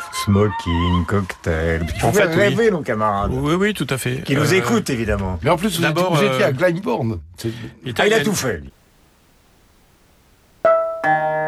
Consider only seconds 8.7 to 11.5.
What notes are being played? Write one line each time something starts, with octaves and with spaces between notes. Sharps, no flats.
E5
D#3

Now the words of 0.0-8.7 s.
smoking, cocktail, il faut En fait, oui. rêver nos camarades, Oui, oui, tout à fait. qui nous Euh, écoutent évidemment. Mais en plus, vous, D'abord, étiez, vous étiez euh, à J'étais Ah, il a tout fait.